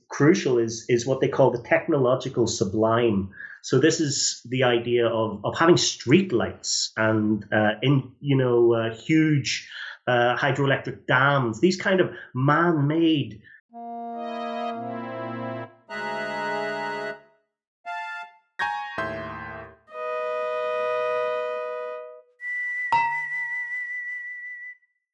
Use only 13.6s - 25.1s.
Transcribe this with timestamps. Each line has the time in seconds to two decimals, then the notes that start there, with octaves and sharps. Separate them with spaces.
13.72 A#3
14.14 E4 D#5
14.74 A#2 C4 E4
15.90 D2 G#3 G#4 E5 A#5 F#6
17.86 F5 A5
18.59 G#5 A#5 C#6 G6 G#6 A#6
18.98 D#2 A2 E5 C6 G6
19.93 B4 D#5
22.41 B6
22.92 A#5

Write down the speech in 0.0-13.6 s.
crucial is, is what they call the technological sublime. So this is the idea of, of having streetlights and uh, in you know uh, huge uh, hydroelectric dams, these kind of man-made